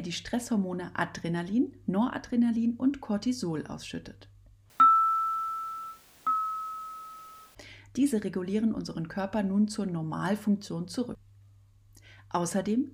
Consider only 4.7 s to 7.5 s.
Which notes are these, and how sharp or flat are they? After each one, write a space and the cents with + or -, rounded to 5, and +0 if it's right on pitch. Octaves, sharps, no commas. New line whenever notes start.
E6 +5
E6 -35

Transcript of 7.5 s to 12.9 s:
Diese regulieren unseren Körper nun zur Normalfunktion zurück. Außerdem